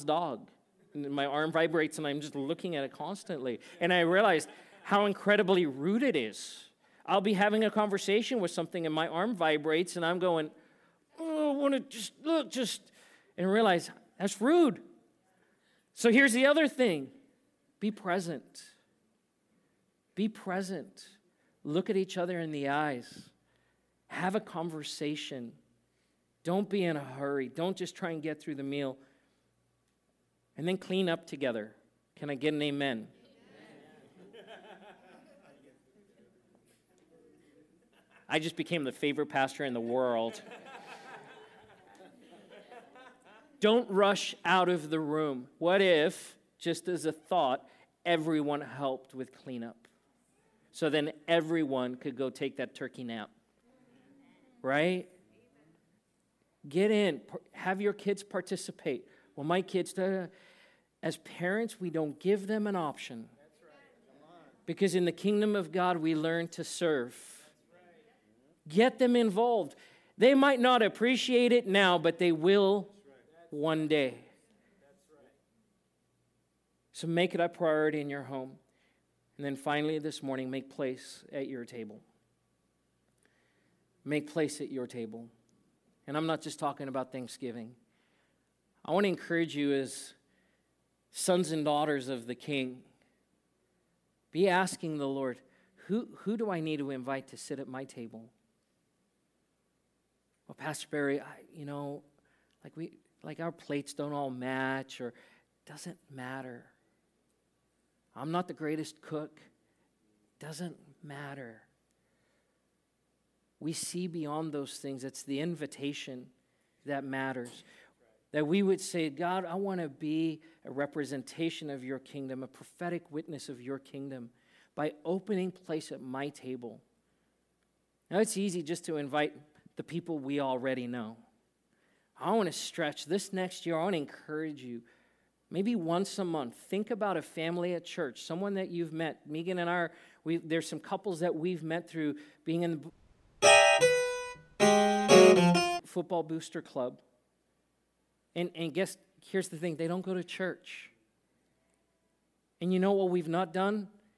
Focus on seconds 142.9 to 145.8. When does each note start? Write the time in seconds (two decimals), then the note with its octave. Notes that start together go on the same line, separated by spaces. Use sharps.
143.43 G#4 D5 E5 G5 G#5 A#5
143.81 B4
144.60 G#3 G4
145.09 F#3 G#3 A#3 G#4 C#5
145.36 F3
145.55 F4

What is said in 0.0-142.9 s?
dog. And my arm vibrates and I'm just looking at it constantly. And I realized how incredibly rude it is I'll be having a conversation with something and my arm vibrates and I'm going, oh, I want to just look, just, and realize that's rude. So here's the other thing be present. Be present. Look at each other in the eyes. Have a conversation. Don't be in a hurry. Don't just try and get through the meal. And then clean up together. Can I get an amen? I just became the favorite pastor in the world. Don't rush out of the room. What if, just as a thought, everyone helped with cleanup? So then everyone could go take that turkey nap. Right? Get in, have your kids participate. Well, my kids, as parents, we don't give them an option. Because in the kingdom of God, we learn to serve. Get them involved. They might not appreciate it now, but they will one day. So make it a priority in your home. And then finally, this morning, make place at your table. Make place at your table. And I'm not just talking about Thanksgiving. I want to encourage you as sons and daughters of the King, be asking the Lord, who, who do I need to invite to sit at my table? Well, Pastor Barry, I, you know, like we, like our plates don't all match, or doesn't matter. I'm not the greatest cook. Doesn't matter. We see beyond those things. It's the invitation that matters. That we would say, God, I want to be a representation of your kingdom, a prophetic witness of your kingdom by opening place at my table. Now, it's easy just to invite the people we already know. I want to stretch this next year. I want to encourage you. Maybe once a month, think about a family at church, someone that you've met. Megan and I, we, there's some couples that we've met through being in the